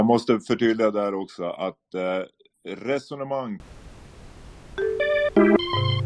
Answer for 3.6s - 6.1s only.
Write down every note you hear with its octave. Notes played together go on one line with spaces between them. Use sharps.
G4 A4
D5
G#3 E4 F4 G4
C6
G#2 C3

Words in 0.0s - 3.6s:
jag måste förtydliga där också att eh, resonemang